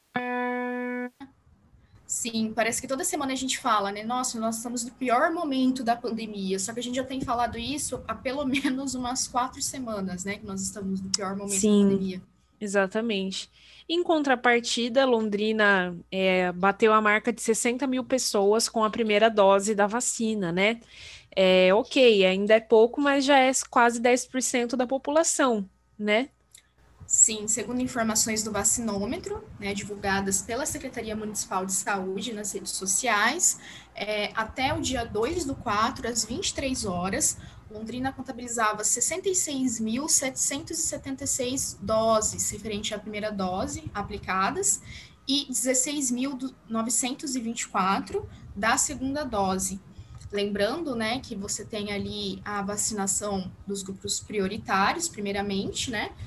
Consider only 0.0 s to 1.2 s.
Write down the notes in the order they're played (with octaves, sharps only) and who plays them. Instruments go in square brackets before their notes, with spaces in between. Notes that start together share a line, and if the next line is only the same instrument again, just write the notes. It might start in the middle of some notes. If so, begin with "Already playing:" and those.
[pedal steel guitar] B3 B4